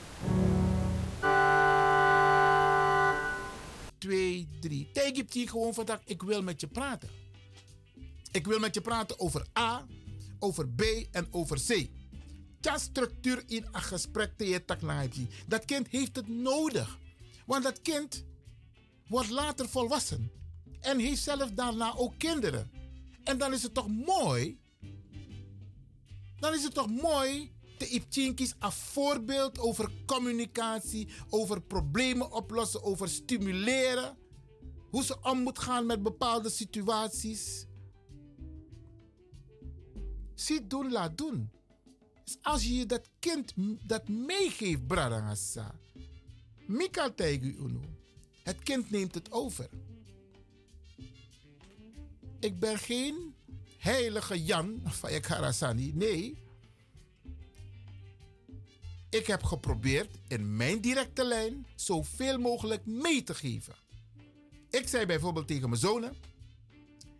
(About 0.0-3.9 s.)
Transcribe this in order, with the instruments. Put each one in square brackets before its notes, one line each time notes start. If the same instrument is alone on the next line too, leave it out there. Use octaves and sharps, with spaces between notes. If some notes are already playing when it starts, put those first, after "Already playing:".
[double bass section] B1 E2 A2 D3 F#3
[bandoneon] D3 G4 F#6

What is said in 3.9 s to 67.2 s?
2, 3. Tegen je gewoon vandaag, ik wil met je praten. Ik wil met je praten over A, over B en over C. Ja, structuur in een gesprek te je Dat kind heeft het nodig. Want dat kind wordt later volwassen. En heeft zelf daarna ook kinderen. En dan is het toch mooi. Dan is het toch mooi de Ipchinkis een voorbeeld over communicatie, over problemen oplossen, over stimuleren. Hoe ze om moet gaan met bepaalde situaties. Zie doen, laat doen. Dus als je dat kind dat meegeeft, Bradangasa. Mika Teigu Uno. Het kind neemt het over. Ik ben geen heilige Jan van Karasani. Nee. Ik heb geprobeerd in mijn directe lijn zoveel mogelijk mee te geven. Ik zei bijvoorbeeld tegen mijn zonen: